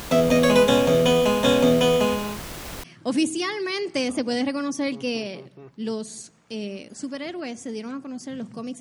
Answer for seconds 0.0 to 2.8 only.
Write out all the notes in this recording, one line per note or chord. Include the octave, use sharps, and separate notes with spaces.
E2 E5
E2 D#5
C#5
G#3
B4
B2 C#4
E2
B3
G#3
B2 C#4
E2
B3
G#3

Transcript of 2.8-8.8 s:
oficialmente se puede reconocer que los eh, superhéroes se dieron a conocer en los cómics